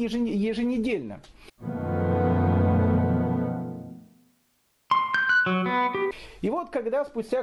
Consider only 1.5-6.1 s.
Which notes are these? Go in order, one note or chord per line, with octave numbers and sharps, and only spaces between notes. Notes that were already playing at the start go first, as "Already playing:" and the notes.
F#2 B2 D#3 F3 A3 B3
C6
G6
F#6
F#3
B3
G4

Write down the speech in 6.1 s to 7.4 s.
И вот когда спустя